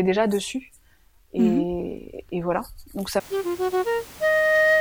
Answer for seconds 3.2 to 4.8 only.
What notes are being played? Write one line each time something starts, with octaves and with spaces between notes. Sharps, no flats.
G4
F4
F#4
F#4
A#4
D#5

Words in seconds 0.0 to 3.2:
déjà dessus. Et, et voilà. Donc ça